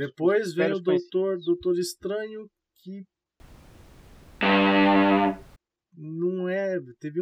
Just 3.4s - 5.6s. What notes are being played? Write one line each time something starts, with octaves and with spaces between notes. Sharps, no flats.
G2